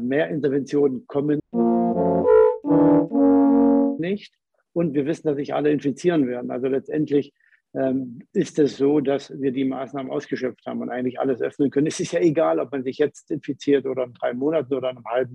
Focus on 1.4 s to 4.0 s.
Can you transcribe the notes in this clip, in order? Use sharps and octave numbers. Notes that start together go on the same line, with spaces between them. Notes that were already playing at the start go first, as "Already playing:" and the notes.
F3 A#3
F#2 F3 A3
A4 B4
D#3 E3 G3 D4
A#3 C#4